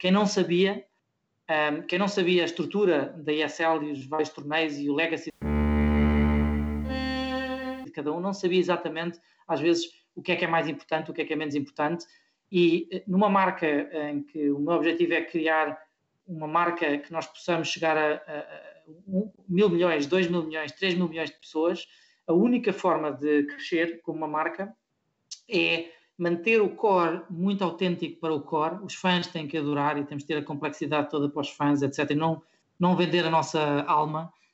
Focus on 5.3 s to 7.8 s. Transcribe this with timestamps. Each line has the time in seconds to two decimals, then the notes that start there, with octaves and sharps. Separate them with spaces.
5.44 D2
6.86 C4